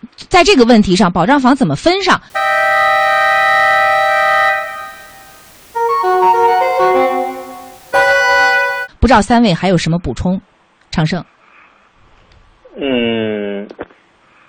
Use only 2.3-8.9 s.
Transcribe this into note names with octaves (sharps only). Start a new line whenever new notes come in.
D#5 E5 G5
A#4
C#6
F#4
A#5
A#4
F#5
C5
F#4
C4
B4 C#5 G5 B5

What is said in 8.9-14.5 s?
不知道三位还有什么补充？长盛。嗯。